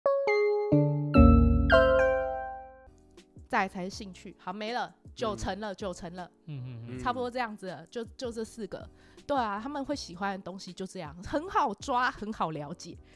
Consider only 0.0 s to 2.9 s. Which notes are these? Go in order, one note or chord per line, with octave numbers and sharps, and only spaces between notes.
C#5
G#4 C7
D3 D4
A1 D#2 A#3 C#4 E6
C5 E5 F6 G6
G5